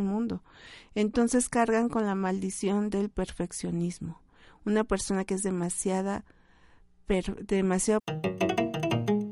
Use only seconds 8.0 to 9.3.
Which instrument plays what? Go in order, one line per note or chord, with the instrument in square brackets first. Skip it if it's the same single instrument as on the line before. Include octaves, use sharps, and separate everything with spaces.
[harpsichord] D#3
F#2
F#2 E4
F#4
A#3 E4
D#3
E4
A#2 D#4
G#3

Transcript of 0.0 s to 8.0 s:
el mundo. Entonces cargan con la maldición del perfeccionismo. Una persona que es demasiada demasiado